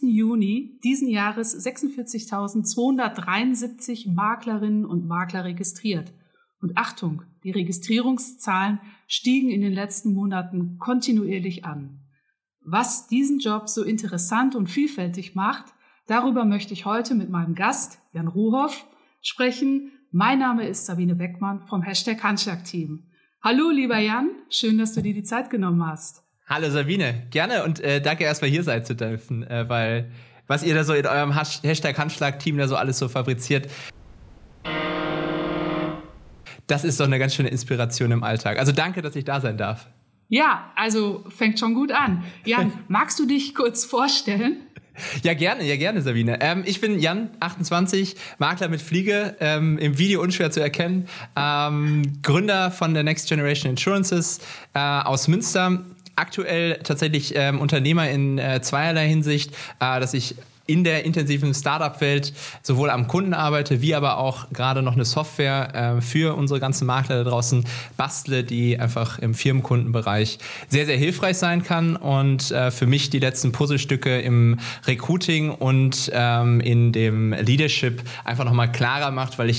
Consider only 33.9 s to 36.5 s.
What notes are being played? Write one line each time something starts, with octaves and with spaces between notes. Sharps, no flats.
D#3 F3